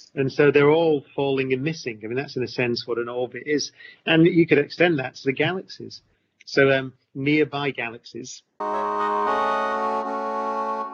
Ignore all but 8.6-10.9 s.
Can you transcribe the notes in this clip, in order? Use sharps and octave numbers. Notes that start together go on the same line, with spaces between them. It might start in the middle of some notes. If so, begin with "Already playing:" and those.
Already playing: G#3 D#4 F#4
C#5 E5
D#5 F#5
A3 C#4 F#4 D#5 F#5
A3 C#4 F#4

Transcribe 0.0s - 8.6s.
and so they're all falling and missing. I mean, that's in a sense what an orbit is, and you could extend that to the galaxies. So um, nearby galaxies